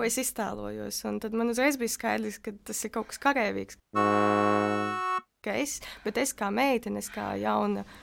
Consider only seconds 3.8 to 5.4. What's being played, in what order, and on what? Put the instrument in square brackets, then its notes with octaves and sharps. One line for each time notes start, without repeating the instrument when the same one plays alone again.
[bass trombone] G#2 [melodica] F#4 C#6 E6